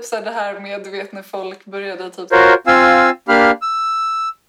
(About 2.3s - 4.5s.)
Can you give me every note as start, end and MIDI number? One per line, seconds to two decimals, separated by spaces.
2.31 2.54 65
2.31 2.54 66
2.31 2.54 70
2.31 2.54 72
2.31 2.54 73
2.67 3.10 60
2.67 3.10 65
2.67 3.10 77
2.67 3.10 80
2.67 3.10 88
3.28 3.51 58
3.28 3.51 62
3.28 3.51 67
3.28 3.51 77
3.28 3.51 83
3.28 3.51 89
3.62 4.29 88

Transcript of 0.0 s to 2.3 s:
så här det här med, du vet när folk började typ